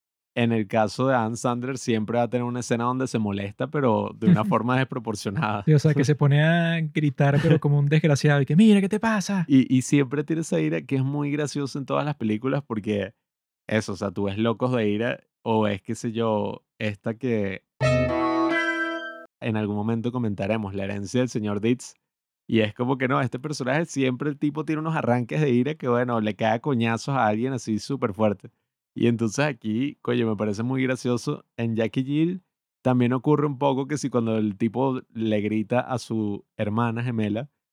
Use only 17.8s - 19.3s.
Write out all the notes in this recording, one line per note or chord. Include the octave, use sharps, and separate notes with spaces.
E2 C3 A4 D#5 E5
B2 E4 C#6
E4 G6